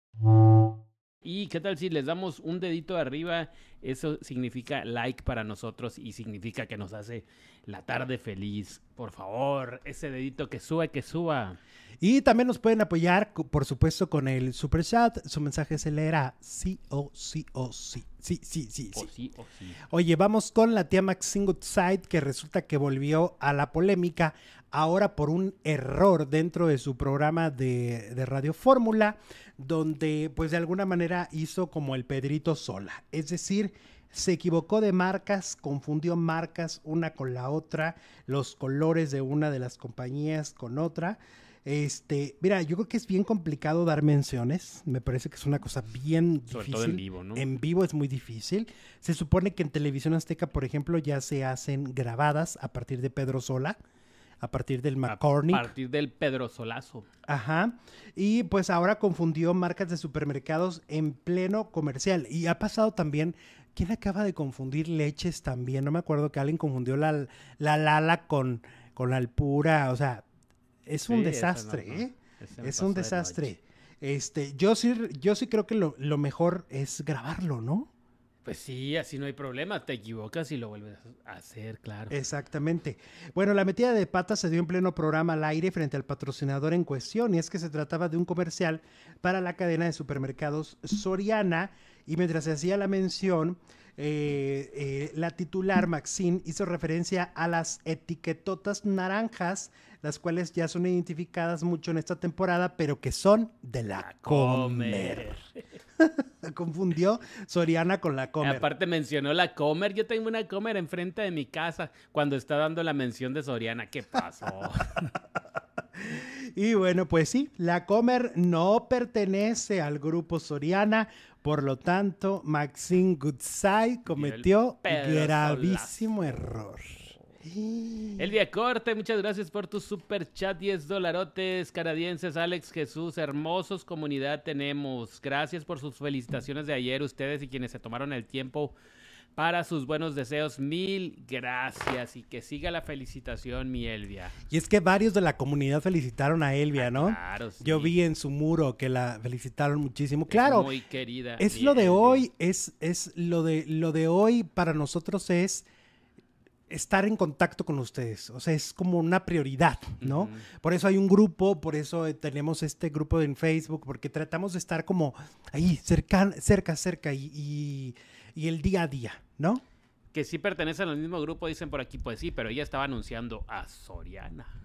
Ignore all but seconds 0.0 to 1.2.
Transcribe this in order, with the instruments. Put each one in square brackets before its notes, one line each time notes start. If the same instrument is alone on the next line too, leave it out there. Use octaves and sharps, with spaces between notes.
[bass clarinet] A2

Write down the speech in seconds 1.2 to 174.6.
¿Y qué tal si les damos un dedito arriba? Eso significa like para nosotros y significa que nos hace la tarde feliz. Por favor, ese dedito que suba, que suba. y también nos pueden apoyar, por supuesto, con el super chat. Su mensaje se leerá sí o sí o sí. Sí, sí, sí, O sí. sí, o sí. Oye, vamos con la tía Maxine Goodside, que resulta que volvió a la polémica ahora por un error dentro de su programa de, de Radio Fórmula, donde pues de alguna manera hizo como el Pedrito sola. Es decir, se equivocó de marcas, confundió marcas una con la otra, los colores de una de las compañías con otra. Este, mira, yo creo que es bien complicado dar menciones. Me parece que es una cosa bien Sobre difícil. todo en vivo, ¿no? En vivo es muy difícil. Se supone que en televisión azteca, por ejemplo, ya se hacen grabadas a partir de Pedro Sola. A partir del A McCormick. partir del Pedro Solazo. Ajá. Y pues ahora confundió marcas de supermercados en pleno comercial. Y ha pasado también. ¿Quién acaba de confundir leches también? No me acuerdo que alguien confundió la, la Lala con, con la Alpura. O sea, es un Sí, desastre, no. ¿eh? Es un de desastre. Este, yo sí, yo sí creo que lo, lo mejor es grabarlo, ¿no? Pues sí, así no hay problema. Te equivocas y lo vuelves a hacer, claro. Exactamente. Bueno, la metida de pata se dio en pleno programa al aire frente al patrocinador en cuestión, y es que se trataba de un comercial para la cadena de supermercados Soriana, y mientras se hacía la mención, eh, eh, la titular Maxine hizo referencia a las etiquetotas naranjas, las cuales ya son identificadas mucho en esta temporada, pero que son de la comer. Confundió Soriana con la comer. Aparte mencionó la Comer. Yo tengo una Comer enfrente de mi casa cuando está dando la mención de Soriana. ¿Qué pasó? Y bueno, pues sí, la Comer no pertenece al grupo Soriana, por lo tanto, Maxine Goodside cometió gravísimo error. Elvia Corte, muchas gracias por tu super chat. 10 dolarotes canadienses. Alex Jesús, hermosos comunidad tenemos. Gracias por sus felicitaciones de ayer, ustedes y quienes se tomaron el tiempo para sus buenos deseos. Mil gracias y que siga la felicitación, mi Elvia. Y es que varios de la comunidad felicitaron a Elvia, ¿no? Claro, sí. Yo vi en su muro que la felicitaron muchísimo. Es Claro, muy querida. es lo de hoy, es, es lo de lo de hoy para nosotros es estar en contacto con ustedes, o sea, es como una prioridad, ¿no? Por eso hay un grupo, por eso eh, tenemos este grupo en Facebook, porque tratamos de estar como ahí, cerca, cerca, cerca y, y- y el día a día, ¿no? Que sí pertenecen al mismo grupo, dicen por aquí, pues sí, pero ella estaba anunciando a Soriana.